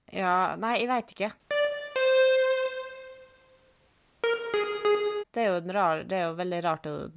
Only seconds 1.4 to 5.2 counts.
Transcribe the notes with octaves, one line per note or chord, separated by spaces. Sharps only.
D5
C5
A#4
G#4
G#4